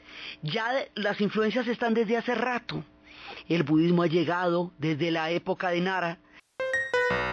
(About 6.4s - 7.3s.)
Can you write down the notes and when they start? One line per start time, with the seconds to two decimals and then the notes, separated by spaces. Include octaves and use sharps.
6.60 C5
6.73 A#6
6.94 B4
7.10 B1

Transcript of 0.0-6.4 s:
Ya las influencias están desde hace rato. El budismo ha llegado desde la época de Nara